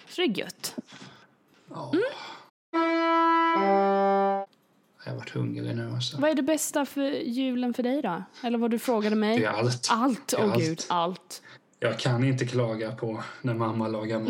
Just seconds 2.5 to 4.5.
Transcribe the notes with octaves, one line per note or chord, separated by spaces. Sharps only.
E4
G3